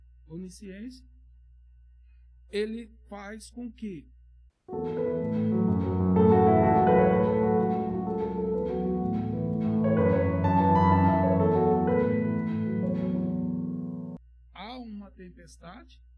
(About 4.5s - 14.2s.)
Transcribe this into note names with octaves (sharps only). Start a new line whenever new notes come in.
F#4
E2 A4
E2
B4
E3
A2
A2
F#3
F#2
F#3
F#2
A2 A4
A2 F#4
E3 E4
A4
C#2 F#4
F#3 A4
B4
C#2 C#5
A2 B4
A2 A4
F#3 F#4
C#2 F#4
F#3
C#2 F#4
C#2 A4
F#3 A4
C#2 A4
E2 B4
F#3 F#4
E2 F#4
A2
A2
E3
A2
A2
E3 C#5
F#2 B4
F#2 C#5
E3
F#2 A5
E3 A5
F#2 B5
F#2 A5
F#2 E5
E3 C#5
E2 A4
F#3 F#4
E2 A4
A2 B4
A2
E3
A2
A2
F#3
E2 C#5
F#3
E2